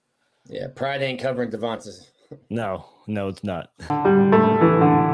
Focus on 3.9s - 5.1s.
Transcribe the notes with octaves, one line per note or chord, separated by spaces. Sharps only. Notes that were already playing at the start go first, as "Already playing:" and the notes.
Already playing: D3
G3
A3
E3
D3